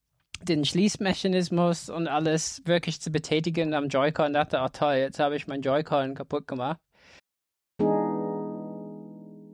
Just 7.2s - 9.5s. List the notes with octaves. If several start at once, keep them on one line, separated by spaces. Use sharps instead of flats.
E3 G#3 B3 D4 D#4 G#4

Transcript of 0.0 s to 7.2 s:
den Schließmechanismus und alles wirklich zu betätigen am Joy-Con. Dachte, oh toll, jetzt habe ich mein Joy-Con kaputt gemacht.